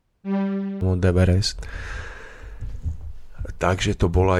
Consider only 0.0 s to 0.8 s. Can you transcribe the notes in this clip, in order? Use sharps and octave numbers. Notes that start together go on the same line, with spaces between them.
G3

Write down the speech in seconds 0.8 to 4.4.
Mount Everest tak, že to bola